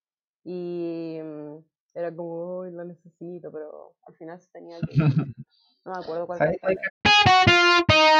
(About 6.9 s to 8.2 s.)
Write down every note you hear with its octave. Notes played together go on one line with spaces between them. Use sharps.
G#4
F#4
F4
D#4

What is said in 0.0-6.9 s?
Y mm, era como, uy, lo necesito, pero al final se tenía que... No me acuerdo cuál carta